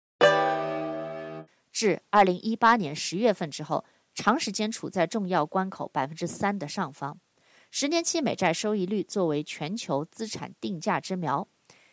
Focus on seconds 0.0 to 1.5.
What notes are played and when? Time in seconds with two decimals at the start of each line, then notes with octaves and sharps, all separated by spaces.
0.21 D#2 G4 B4 D5 E5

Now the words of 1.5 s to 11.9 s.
至2018年十月份之后，长时间处在重要关口百分之三的上方。十年期美债收益率作为全球资产定价之苗。